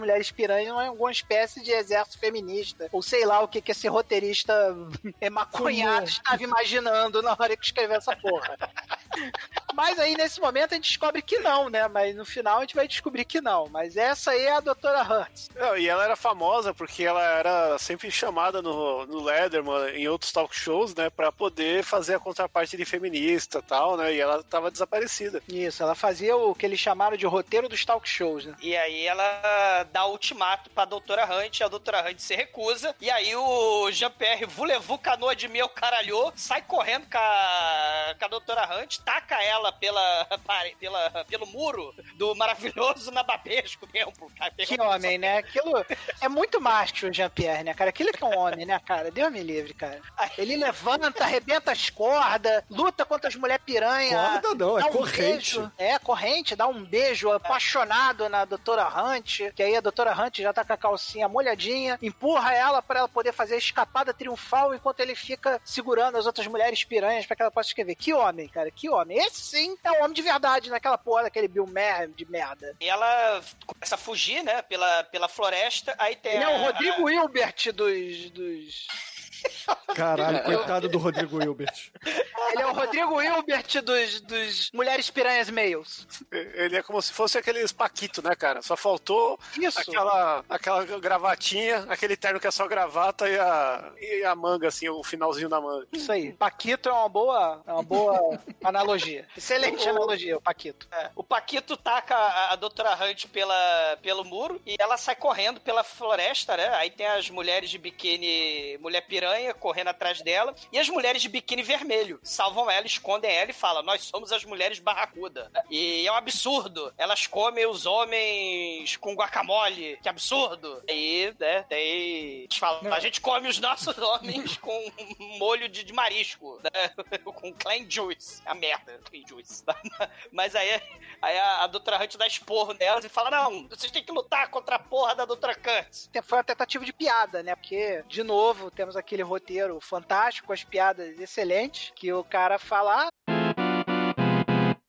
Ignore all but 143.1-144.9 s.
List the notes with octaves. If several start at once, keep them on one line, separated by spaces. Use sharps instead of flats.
E3 A3 C4 F4 G#4
F#3 B3 D4 F4
F#3 B3 D4 F4
C3 F3 G#3 B3
C3 F3 G#3 B3